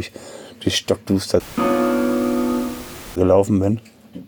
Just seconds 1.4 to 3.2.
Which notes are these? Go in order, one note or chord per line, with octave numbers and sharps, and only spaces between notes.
B3 D4 D#4 F4 C#5